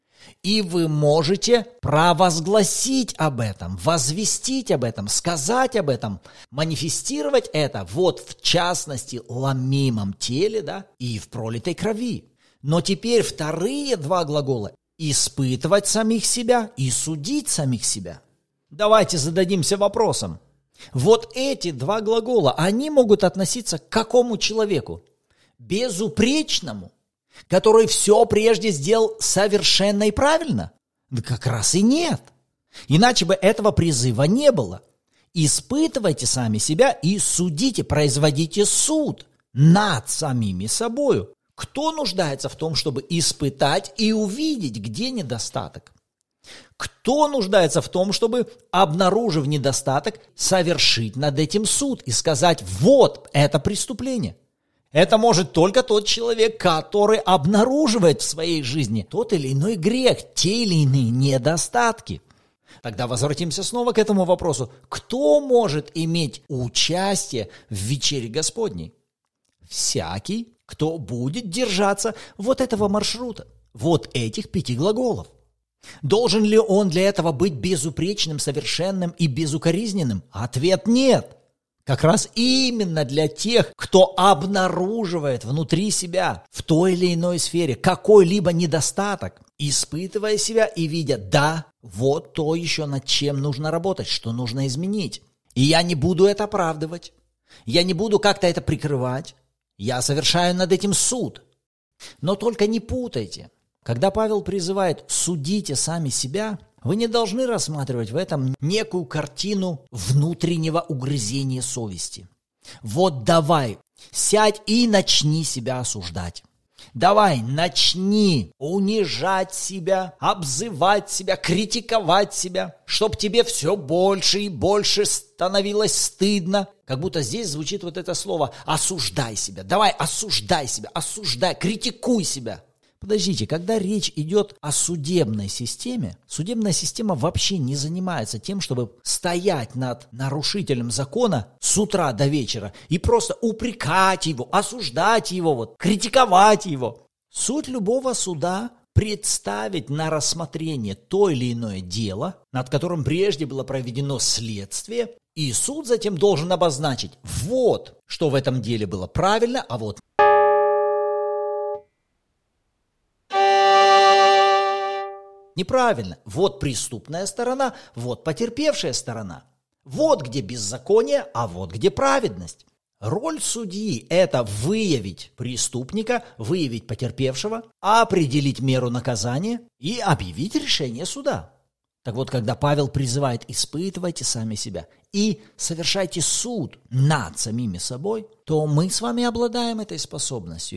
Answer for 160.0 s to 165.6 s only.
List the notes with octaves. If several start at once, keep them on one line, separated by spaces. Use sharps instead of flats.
G#4 D5 G#5
G4 D5